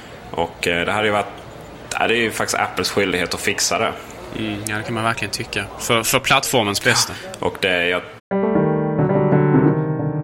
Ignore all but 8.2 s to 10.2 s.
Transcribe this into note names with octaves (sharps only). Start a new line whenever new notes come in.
G3
A3
D#3 G3
D3 F#3
G3
D3 F#3
D3 F#3
C3 D#3
C3 D#3
D3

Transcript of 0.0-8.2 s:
Och uh, det hade ju varit det är ju faktiskt Apples skyldighet att fixa det. Mm, ja, det kan man verkligen tycka. För, för plattformens bästa. Och det är jag